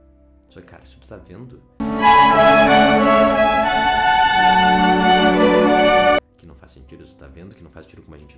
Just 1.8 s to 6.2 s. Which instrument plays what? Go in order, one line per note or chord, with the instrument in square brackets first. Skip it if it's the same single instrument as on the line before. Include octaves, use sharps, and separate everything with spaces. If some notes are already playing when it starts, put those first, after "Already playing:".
Already playing: [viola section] D3 A3 C#4
G#5 B5
E5 G#5
D5 F#5
C#5 E5
E5 G#5
F#5 A5
F#3 A3 D4
D5 F#5
B4 D5
D5 F#5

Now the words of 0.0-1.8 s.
Só que, cara, se tu tá vendo